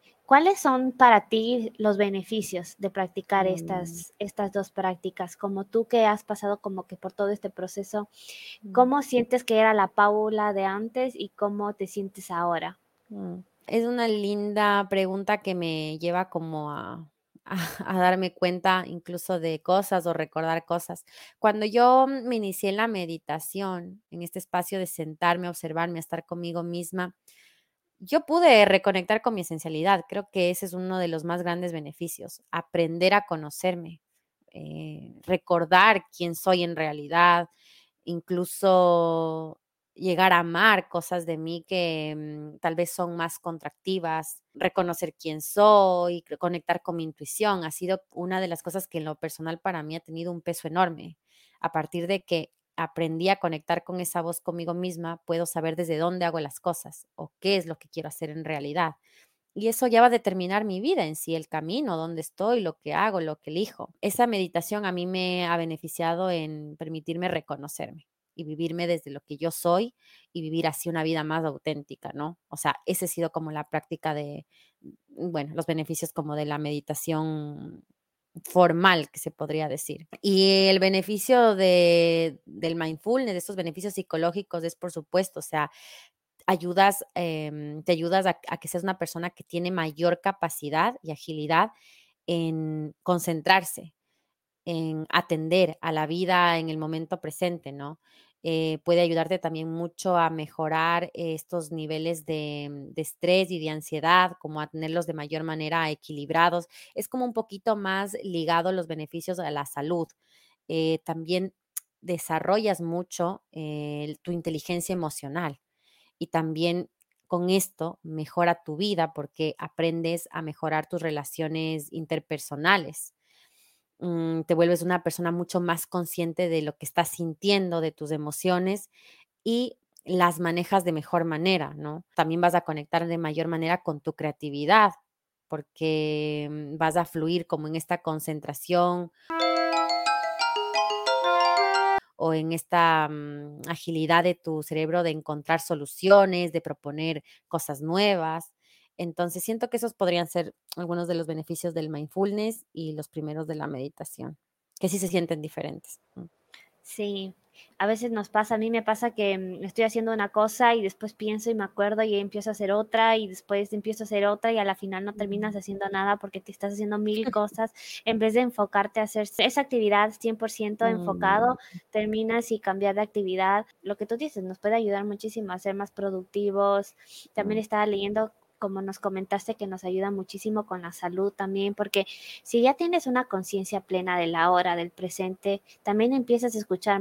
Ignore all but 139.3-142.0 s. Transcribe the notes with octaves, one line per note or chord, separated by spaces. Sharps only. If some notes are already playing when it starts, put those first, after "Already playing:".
Already playing: E4
C5 F5
F5
G#5 E6
F5
G#5 E6 G6
E5
G5 A#5 F6
G#4
E5 G#5 C6
G#4
C5 E5 A#5 F6
F4 C5
G5 A#5
G4 F5
A#5 F6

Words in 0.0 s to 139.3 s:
¿Cuáles son para ti los beneficios de practicar mm. estas, estas dos prácticas? Como tú que has pasado como que por todo este proceso, mm. ¿cómo sientes que era la Paula de antes y cómo te sientes ahora? Mm. Es una linda pregunta que me lleva como a, a, darme cuenta incluso de cosas o recordar cosas. Cuando yo me inicié en la meditación, en este espacio de sentarme, observarme, estar conmigo misma, yo pude reconectar con mi esencialidad. Creo que ese es uno de los más grandes beneficios, aprender a conocerme, eh, recordar quién soy en realidad, incluso llegar a amar cosas de mí que mm, tal vez son más contractivas, reconocer quién soy, conectar con mi intuición, ha sido una de las cosas que en lo personal para mí ha tenido un peso enorme. A partir de que aprendí a conectar con esa voz conmigo misma, puedo saber desde dónde hago las cosas o qué es lo que quiero hacer en realidad. Y eso ya va a determinar mi vida en sí, el camino, dónde estoy, lo que hago, lo que elijo. Esa meditación a mí me ha beneficiado en permitirme reconocerme y vivirme desde lo que yo soy y vivir así una vida más auténtica, ¿no? O sea, ese ha sido como la práctica de, mm, bueno, los beneficios como de la meditación formal, que se podría decir. Y el beneficio de, del mindfulness, de estos beneficios psicológicos, es por supuesto, o sea, ayudas, em, te ayudas a, a, que seas una persona que tiene mayor capacidad y agilidad en concentrarse, en atender a la vida en el momento presente, ¿no? Eh, puede ayudarte también mucho a mejorar estos niveles de, estrés y de ansiedad, como a tenerlos de mayor manera equilibrados. Es como un poquito más ligado los beneficios a la salud. Eh, también desarrollas mucho eh, tu inteligencia emocional y también con esto mejora tu vida porque aprendes a mejorar tus relaciones interpersonales. Mm, te vuelves una persona mucho más consciente de lo que estás sintiendo, de tus emociones y las manejas de mejor manera, ¿no? También vas a conectar de mayor manera con tu creatividad, porque mm, vas a fluir como en esta concentración